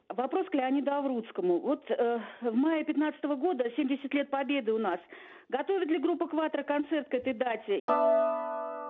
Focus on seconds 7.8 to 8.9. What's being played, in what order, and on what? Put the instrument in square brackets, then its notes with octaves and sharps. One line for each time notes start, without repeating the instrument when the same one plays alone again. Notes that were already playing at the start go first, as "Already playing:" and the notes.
[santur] B3 D4 E5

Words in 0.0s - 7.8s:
Вопрос к Леониду Аврудскому. Вот э, в мае 15 года, 70 лет Победы у нас. Готовит ли группа «Кватро» концерт к этой дате?